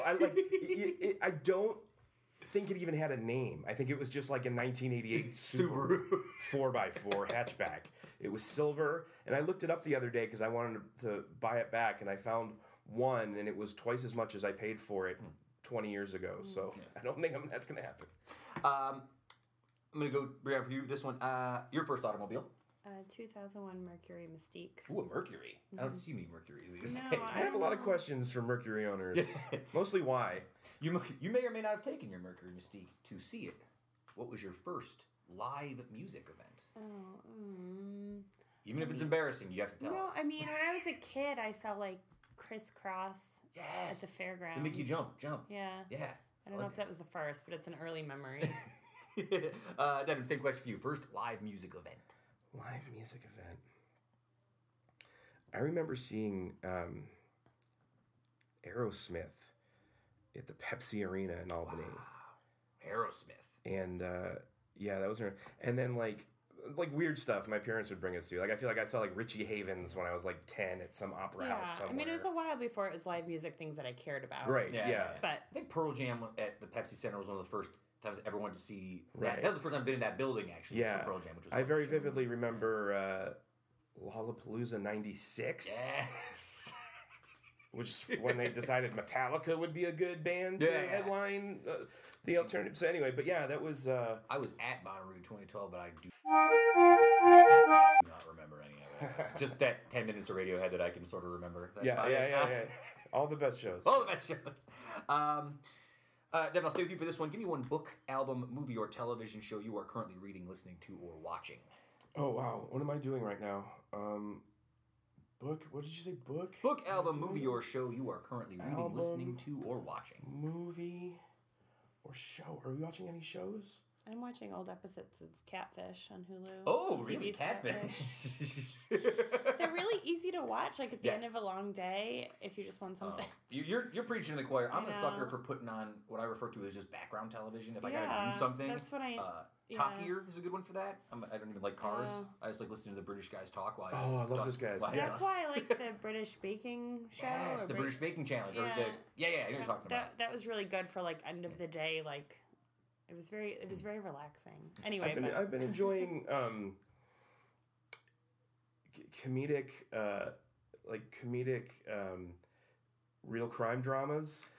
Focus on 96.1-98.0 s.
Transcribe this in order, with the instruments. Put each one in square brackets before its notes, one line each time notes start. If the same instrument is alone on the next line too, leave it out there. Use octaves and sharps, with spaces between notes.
[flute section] D#4 G5
A#4
F4
A#4
F4
A#4
D#4 G5